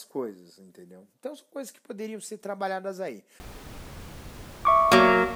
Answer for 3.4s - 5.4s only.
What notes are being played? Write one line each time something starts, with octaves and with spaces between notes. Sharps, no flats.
E5 C#6 D6
F#3 A#3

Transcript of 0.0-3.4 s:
coisas, entendeu? Então são coisas que poderiam ser trabalhadas aí.